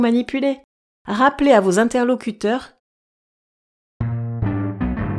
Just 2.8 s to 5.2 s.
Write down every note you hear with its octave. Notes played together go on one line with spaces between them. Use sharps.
A#2
G#2 G3 D4
B1 F#3 B3
D1 G2 A3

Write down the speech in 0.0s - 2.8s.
manipuler. Rappelez à vos interlocuteurs